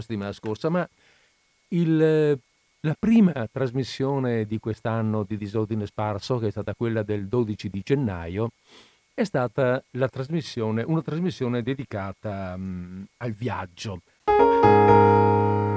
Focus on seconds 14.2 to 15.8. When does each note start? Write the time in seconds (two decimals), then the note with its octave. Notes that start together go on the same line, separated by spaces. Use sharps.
14.28 G#4
14.39 C#4 A#4
14.63 G#2 G#4
14.88 G#2 A#4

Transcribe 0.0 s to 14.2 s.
la settimana scorsa, ma il, la prima trasmissione di quest'anno di Disordine Sparso, che è stata quella del 12 di gennaio, è stata trasmissione, una trasmissione dedicata um, al viaggio.